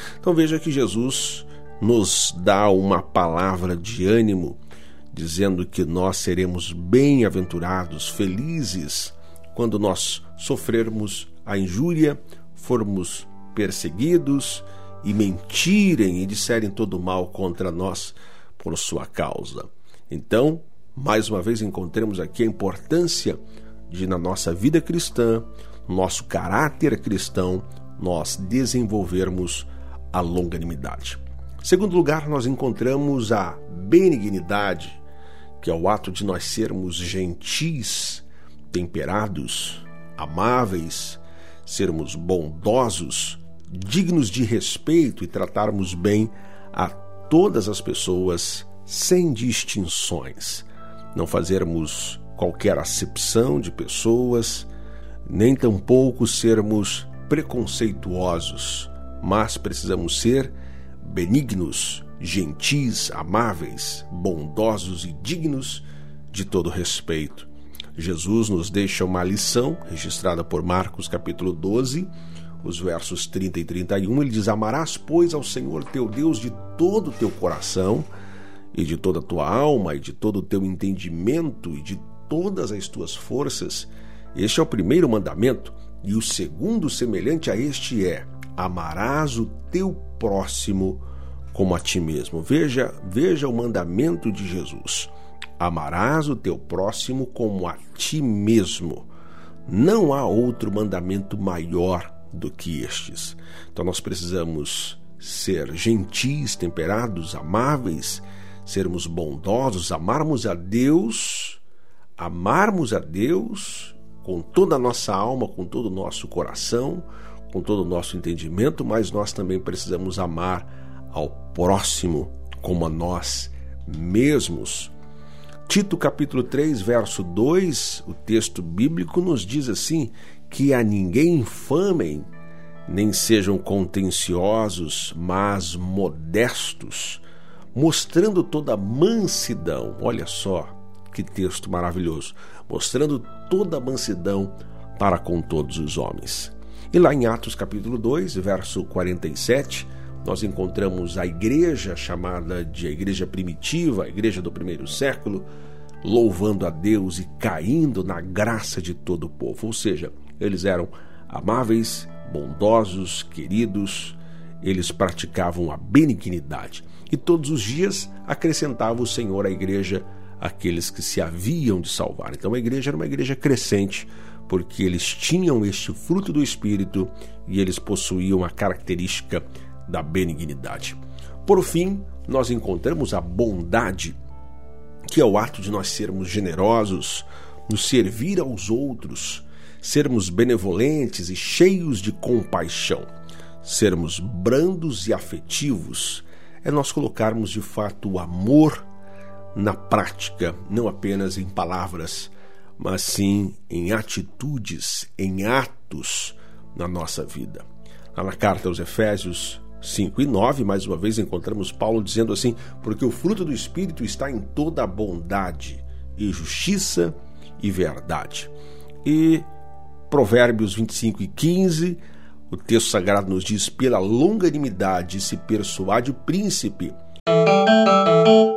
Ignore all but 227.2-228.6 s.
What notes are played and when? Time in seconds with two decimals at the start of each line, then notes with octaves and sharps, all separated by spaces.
227.27 E3 A4
227.47 G3 G5
227.67 A3 G6
227.86 G3 E6
228.06 E3 A4
228.26 A3 G5